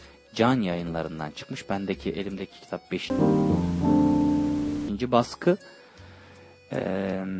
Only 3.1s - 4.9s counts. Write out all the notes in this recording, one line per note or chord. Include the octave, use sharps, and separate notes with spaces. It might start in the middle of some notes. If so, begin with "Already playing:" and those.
Already playing: G2 C4 C5
D#3 G3 A#3
F2
D3 A3 C4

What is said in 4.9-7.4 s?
baskı. Ee,